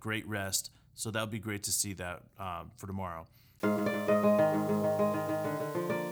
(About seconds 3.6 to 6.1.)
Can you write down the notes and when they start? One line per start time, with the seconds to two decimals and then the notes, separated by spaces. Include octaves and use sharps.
3.63 G#2 F5
3.78 G#2
3.86 D5
3.94 G#2
4.08 G#2 D#5
4.23 G#3
4.38 D#3
4.54 G#2
4.69 G#2
4.84 D#3
4.99 G#3
5.14 D#3
5.29 D#3
5.44 D3
5.60 D3
5.75 F3
5.90 A#3 D5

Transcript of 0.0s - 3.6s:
great rest. So that would be great to see that um, for tomorrow.